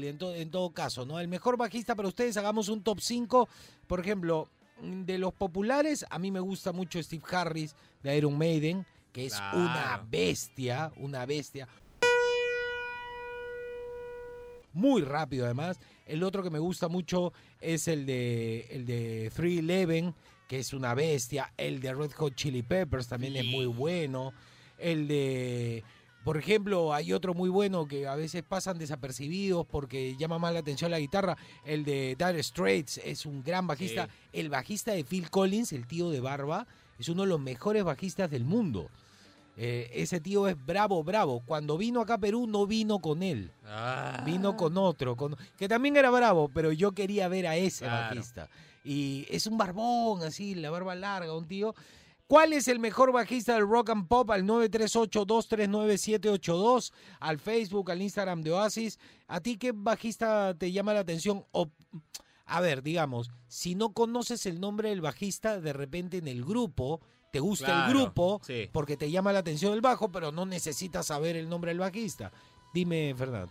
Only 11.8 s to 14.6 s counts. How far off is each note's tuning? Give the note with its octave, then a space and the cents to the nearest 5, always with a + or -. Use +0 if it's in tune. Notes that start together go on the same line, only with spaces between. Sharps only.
B4 -35